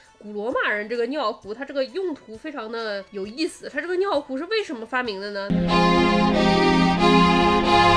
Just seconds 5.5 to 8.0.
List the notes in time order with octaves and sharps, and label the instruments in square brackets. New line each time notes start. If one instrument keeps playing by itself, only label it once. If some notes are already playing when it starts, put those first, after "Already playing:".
Already playing: [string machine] F3 G#3 C4
[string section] F4 G#4
D#4 G4
F4 G#4
[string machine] G#2 F3 [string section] F4 G#4